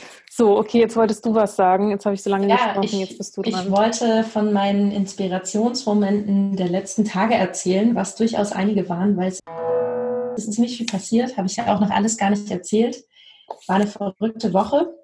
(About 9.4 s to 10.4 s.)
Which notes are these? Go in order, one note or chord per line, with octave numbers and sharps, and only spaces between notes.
E3
A#2
B2